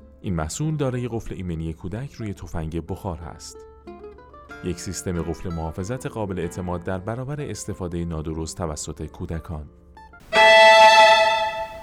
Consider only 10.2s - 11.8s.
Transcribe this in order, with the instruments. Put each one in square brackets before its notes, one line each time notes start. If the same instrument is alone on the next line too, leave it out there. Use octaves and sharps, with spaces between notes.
[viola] E5 A5